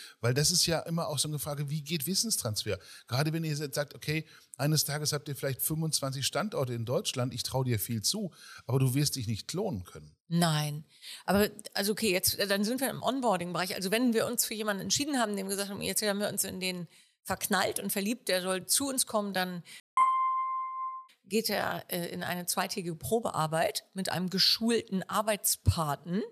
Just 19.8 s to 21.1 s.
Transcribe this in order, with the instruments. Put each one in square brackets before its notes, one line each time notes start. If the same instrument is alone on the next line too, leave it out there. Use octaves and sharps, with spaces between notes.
[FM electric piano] C6